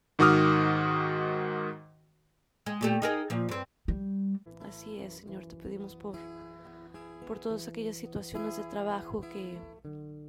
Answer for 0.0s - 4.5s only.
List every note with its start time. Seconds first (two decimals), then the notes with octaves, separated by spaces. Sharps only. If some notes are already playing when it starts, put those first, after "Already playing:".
0.19 G#2 D#3 F#4 D6 D#6 F6
2.66 G#3
2.81 A#2 A3 G4
3.02 D#4 G#4 A#4
3.30 A#2 F3
3.49 G2 C4
3.88 G3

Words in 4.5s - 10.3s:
Así es, Señor, te pedimos por, por todas aquellas situaciones de trabajo que,